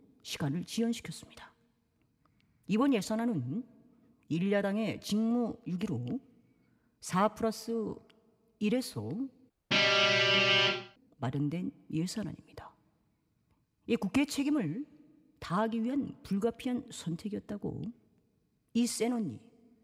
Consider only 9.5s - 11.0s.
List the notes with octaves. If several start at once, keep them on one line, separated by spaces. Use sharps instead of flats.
G3 F#4 D#5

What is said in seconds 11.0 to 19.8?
마련된 예산안입니다. 이 국회 책임을 다하기 위한 불가피한 선택이었다고 이센 언니